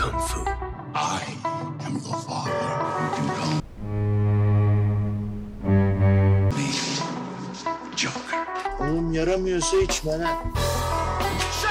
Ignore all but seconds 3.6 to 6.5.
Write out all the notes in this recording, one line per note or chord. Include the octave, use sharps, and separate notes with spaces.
G#2
G2
G2